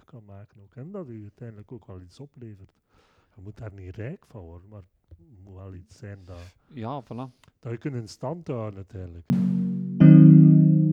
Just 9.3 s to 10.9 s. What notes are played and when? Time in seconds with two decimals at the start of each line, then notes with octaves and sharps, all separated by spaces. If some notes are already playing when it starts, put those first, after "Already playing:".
Already playing: C#3 F#3 A#3
10.00 D#3 F#3 C4 D#4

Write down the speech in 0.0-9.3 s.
kan maken ook. En dat je uiteindelijk ook wel iets oplevert. Je moet daar niet rijk van worden, maar het moet wel iets zijn dat, Ja, voilà. dat je kunt in stand houden uiteindelijk.